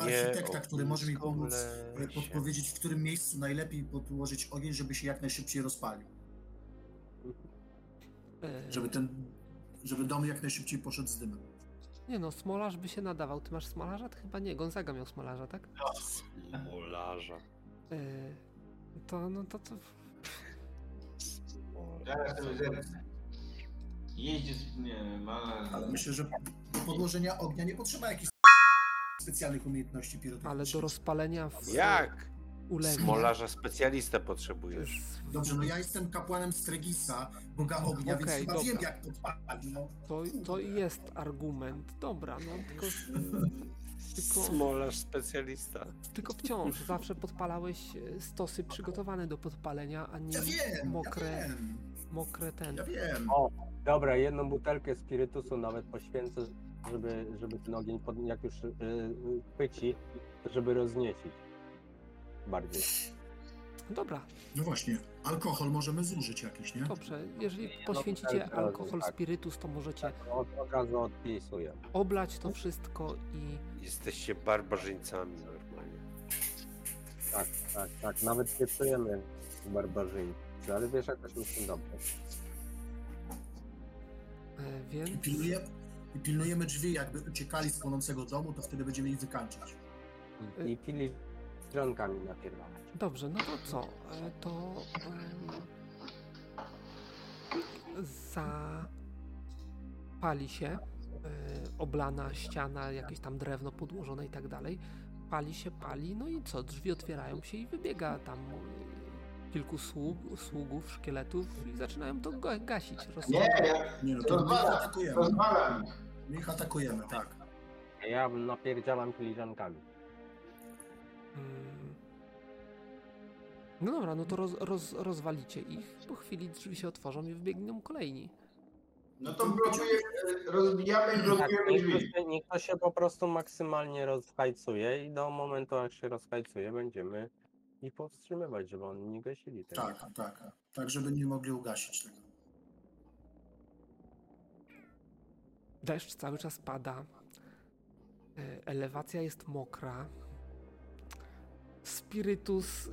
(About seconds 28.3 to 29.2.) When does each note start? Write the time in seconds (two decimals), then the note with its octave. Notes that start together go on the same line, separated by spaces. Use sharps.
28.44 C#6 E6 F6 G#6 A#6 D#7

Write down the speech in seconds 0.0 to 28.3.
architekta, który może mi pomóc e, lesie. podpowiedzieć, w którym miejscu najlepiej podłożyć ogień, żeby się jak najszybciej rozpalił. e, Żeby ten, żeby dom jak najszybciej poszedł z dymem. Nie no, smolarz by się nadawał. Ty masz smolarza? Ty chyba nie. Gonzaga miał smolarza, tak? Molarza. E, to, no to co... Zerknę. Jeździ, nie malarz. Ale myślę, że do podłożenia ognia nie potrzeba jakichś